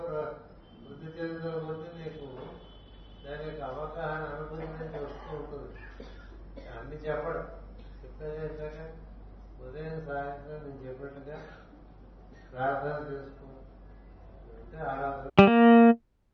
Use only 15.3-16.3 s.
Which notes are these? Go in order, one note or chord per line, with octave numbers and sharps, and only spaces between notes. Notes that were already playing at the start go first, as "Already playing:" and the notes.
G3
A#3